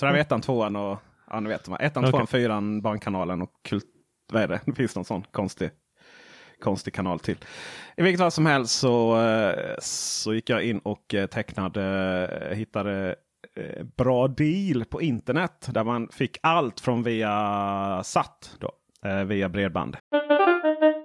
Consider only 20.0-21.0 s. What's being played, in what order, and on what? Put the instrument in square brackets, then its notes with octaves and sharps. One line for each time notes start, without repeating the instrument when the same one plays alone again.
[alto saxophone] D4
D4
G4
F4
D#4
D#4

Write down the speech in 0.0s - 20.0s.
Så det var ettan, tvåan och... Ja, ni vet. Ettan, Okej. tvåan, fyran, Barnkanalen och kult... Vad är det? Det finns någon sån konstig, konstig kanal till. I vilket fall som helst så, eh, så gick jag in och eh, tecknade, eh, hittade bra deal på internet. Där man fick allt från via satt Då, via bredband.